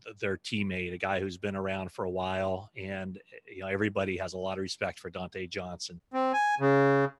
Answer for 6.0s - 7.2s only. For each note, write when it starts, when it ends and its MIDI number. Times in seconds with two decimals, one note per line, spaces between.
6.14 6.32 60
6.33 6.55 80
6.60 7.05 49